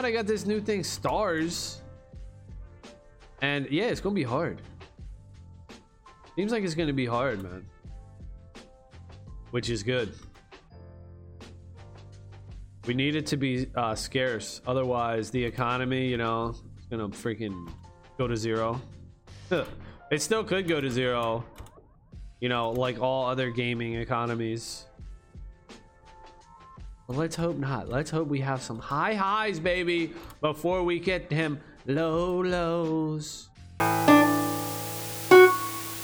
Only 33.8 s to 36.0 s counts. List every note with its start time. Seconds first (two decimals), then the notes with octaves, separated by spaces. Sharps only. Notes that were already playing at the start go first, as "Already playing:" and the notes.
Already playing: A2 E3
34.08 D4
35.31 F#4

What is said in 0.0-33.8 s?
they got this new thing, stars. And yeah, it's gonna be hard. Seems like it's gonna be hard, man. Which is good. We need it to be uh, scarce, otherwise the economy, you know, is gonna freaking go to zero. it still could go to zero, you know, like all other gaming economies. Let's hope not. Let's hope we have some high highs, baby, before we get him low lows.